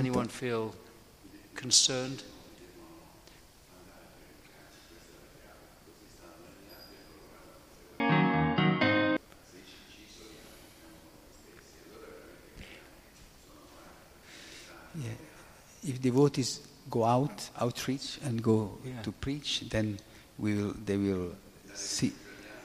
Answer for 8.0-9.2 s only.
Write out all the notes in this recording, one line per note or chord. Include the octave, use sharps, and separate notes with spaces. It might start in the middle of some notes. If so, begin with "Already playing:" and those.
Already playing: A#3 C#4
D#3 F#3
D#2
D#3 F#3
G#2 C4 D#4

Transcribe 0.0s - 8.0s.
anyone feel concerned?